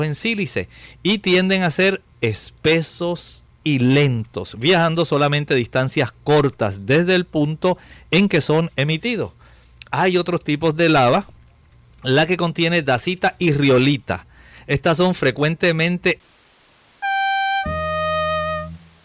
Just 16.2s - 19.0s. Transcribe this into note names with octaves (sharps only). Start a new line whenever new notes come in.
G5
E2 D#5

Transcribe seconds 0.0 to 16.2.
en sílice y tienden a ser espesos y lentos, viajando solamente distancias cortas desde el punto en que son emitidos. Hay otros tipos de lava, la que contiene dacita y riolita. Estas son frecuentemente